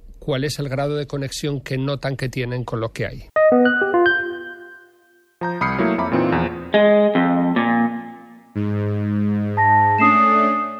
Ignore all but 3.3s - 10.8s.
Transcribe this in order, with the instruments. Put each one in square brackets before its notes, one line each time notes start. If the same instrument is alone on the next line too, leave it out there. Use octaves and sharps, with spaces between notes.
[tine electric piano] D#5
B3
F#6
G4
F4
G6
[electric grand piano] F3 A#5 G6
C2 B5 D#6 F6 C7 C#7
F#3 A3 A#3 E4
F2 E5 A#5 B5 D6
A#2 E3 C4 D#4 F4
E2 F3
[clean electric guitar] G#3
F2
A#2
[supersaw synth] G#2
[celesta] A5 A#6
[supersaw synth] A3 C#4 D4 [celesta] D#6 C7 E7